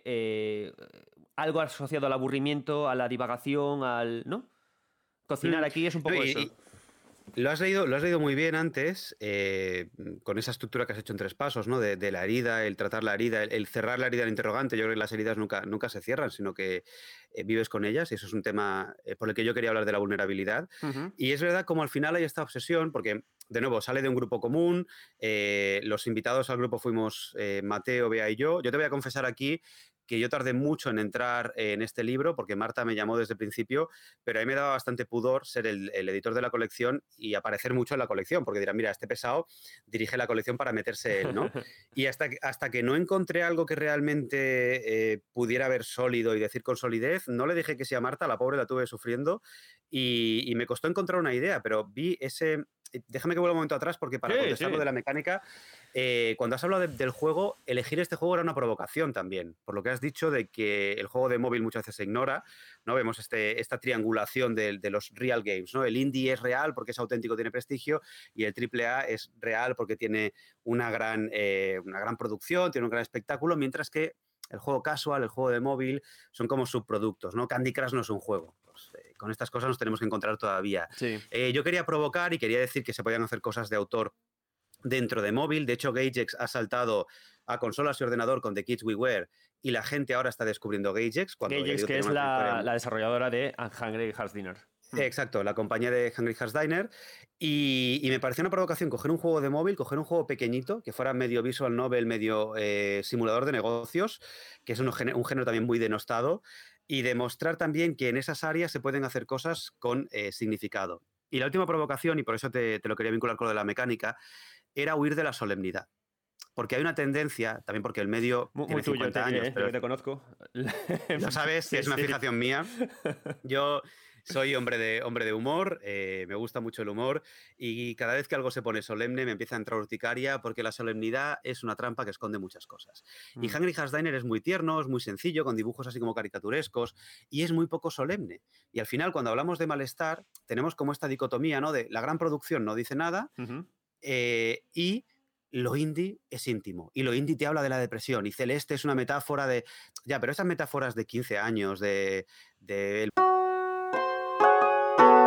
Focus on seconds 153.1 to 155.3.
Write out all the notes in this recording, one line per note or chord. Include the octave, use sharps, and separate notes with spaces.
F#4
C5 C6
G#4 C#5 F#5
D#6
B3 F#4 A4 B4